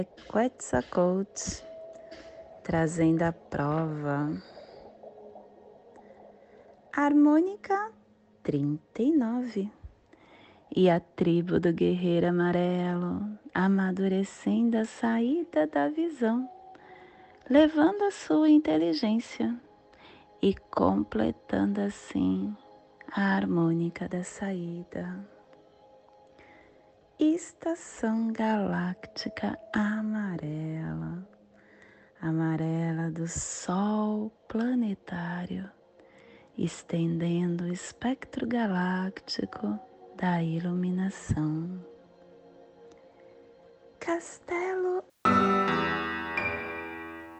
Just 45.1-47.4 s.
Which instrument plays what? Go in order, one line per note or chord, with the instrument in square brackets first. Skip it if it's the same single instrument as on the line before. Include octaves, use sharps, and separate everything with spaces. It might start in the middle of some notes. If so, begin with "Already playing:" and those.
[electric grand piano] G3 B3 [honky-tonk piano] E6
[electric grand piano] E2
[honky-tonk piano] D7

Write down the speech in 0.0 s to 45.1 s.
Quetzalcoatl, trazendo a prova. Harmônica 39 e a tribo do guerreiro amarelo amadurecendo a saída da visão, levando a sua inteligência e completando assim a harmônica da saída. Estação galáctica amarela, amarela do Sol planetário, estendendo o espectro galáctico da iluminação. Castelo